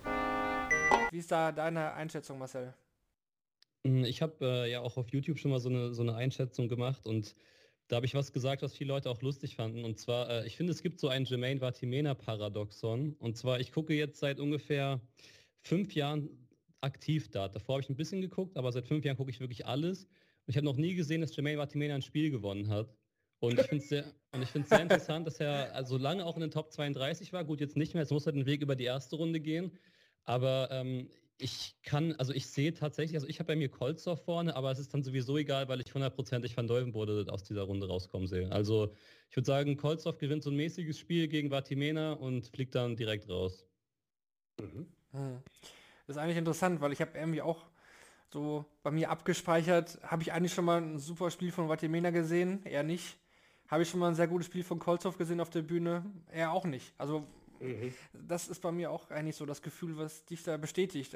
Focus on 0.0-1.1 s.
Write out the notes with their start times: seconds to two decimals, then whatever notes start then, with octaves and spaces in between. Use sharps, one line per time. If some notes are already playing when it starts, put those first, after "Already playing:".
0.04 G#2 C4 D4
0.71 D#3 G4 B6
0.91 A#3 C#4 A#4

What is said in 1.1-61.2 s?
Wie ist da deine Einschätzung, Marcel? Ich habe äh, ja auch auf YouTube schon mal so eine, so eine Einschätzung gemacht und da habe ich was gesagt, was viele Leute auch lustig fanden. Und zwar, äh, ich finde, es gibt so ein Jermaine Vatimena-Paradoxon. Und zwar, ich gucke jetzt seit ungefähr fünf Jahren aktiv da. Davor habe ich ein bisschen geguckt, aber seit fünf Jahren gucke ich wirklich alles. Und ich habe noch nie gesehen, dass Jermaine Vatimena ein Spiel gewonnen hat. Und ich finde es sehr, sehr interessant, dass er also lange auch in den Top 32 war. Gut, jetzt nicht mehr. Jetzt muss er den Weg über die erste Runde gehen. Aber ähm, ich kann, also ich sehe tatsächlich, also ich habe bei mir Kolzer vorne, aber es ist dann sowieso egal, weil ich hundertprozentig Van Deuvenbode aus dieser Runde rauskommen sehe. Also ich würde sagen, Kolzow gewinnt so ein mäßiges Spiel gegen Vatimena und fliegt dann direkt raus. Mhm. Hm. Das ist eigentlich interessant, weil ich habe irgendwie auch so bei mir abgespeichert, habe ich eigentlich schon mal ein super Spiel von Vatimena gesehen, er nicht. Habe ich schon mal ein sehr gutes Spiel von Kolzow gesehen auf der Bühne, er auch nicht. Also Das ist bei mir auch eigentlich so das Gefühl, was dich da bestätigt.